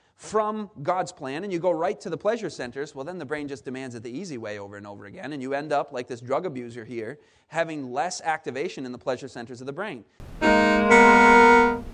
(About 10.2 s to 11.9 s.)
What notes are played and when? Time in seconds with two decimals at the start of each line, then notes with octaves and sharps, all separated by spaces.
10.42 G#3 A#3 D#4
10.90 B3 A#4